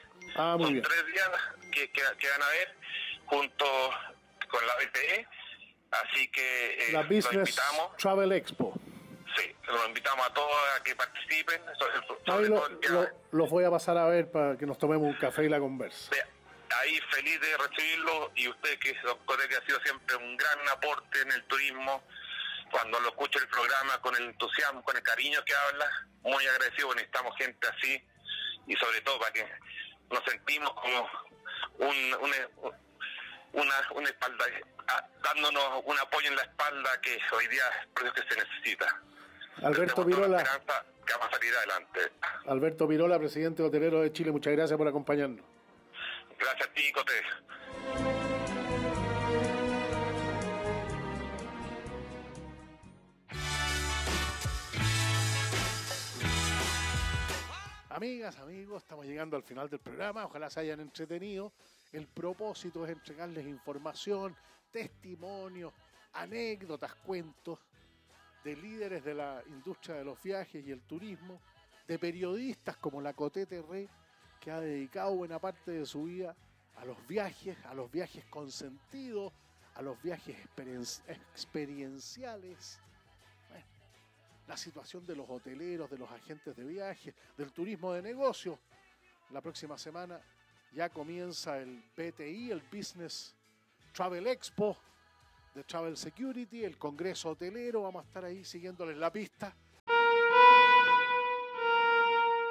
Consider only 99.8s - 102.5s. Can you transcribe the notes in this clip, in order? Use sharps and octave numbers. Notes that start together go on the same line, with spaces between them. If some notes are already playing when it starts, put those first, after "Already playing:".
A#4
B4
A#4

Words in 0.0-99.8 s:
Ah, muy Son bien. tres días que, que, que van a haber junto con la BTE, así que eh, La Business invitamos, Travel Expo. sí, los invitamos a todos a que participen, sobre, lo, todo lo- los voy a pasar a ver para que nos tomemos un café y la conversa. ahí feliz de recibirlo y usted que doctor que ha sido siempre un gran aporte en el turismo cuando lo escucha el programa con el entusiasmo con el cariño que habla muy agradecido necesitamos gente así y sobre todo para que nos sentimos como un, una, una, una espalda dándonos un apoyo en la espalda que hoy día es lo que se necesita. Alberto Virola, que vamos a salir adelante. Alberto Virola, presidente hotelero de Chile, muchas gracias por acompañarnos. gracias a ti Cote Amigas, amigos, estamos llegando al final del programa. Ojalá se hayan entretenido. El propósito es entregarles información, testimonios, anécdotas, cuentos de líderes de la industria de los viajes y el turismo, de periodistas como la Cotete Rey, que ha dedicado buena parte de su vida a los viajes, a los viajes con sentido, a los viajes experien- experienciales. La situación de los hoteleros, de los agentes de viaje, del turismo de negocio. La próxima semana ya comienza el BTI, el Business Travel Expo de Travel Security, el Congreso Hotelero. Vamos a estar ahí siguiéndoles la pista